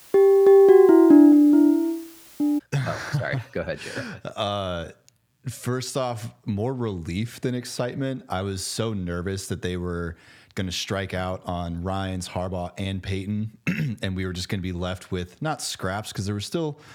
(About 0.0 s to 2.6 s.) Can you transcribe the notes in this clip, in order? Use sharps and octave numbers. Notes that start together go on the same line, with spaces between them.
G4
G4
F#4
E4
D4
D4
E4
D4